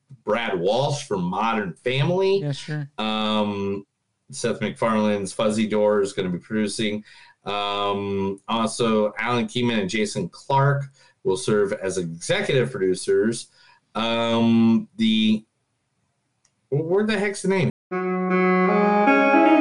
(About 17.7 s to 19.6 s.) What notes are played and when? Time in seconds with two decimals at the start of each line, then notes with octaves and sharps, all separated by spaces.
17.92 F#3
18.30 F#3
18.68 G#3
19.07 C#4
19.34 E4
19.45 D#4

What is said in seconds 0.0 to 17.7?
Brad Walsh from Modern Family. Yeah, sure. Um, Seth MacFarlane's Fuzzy Door is going to be producing. Um, also, Alana Kleiman and Jason Clark will serve as executive producers. Um, the where the heck's the name?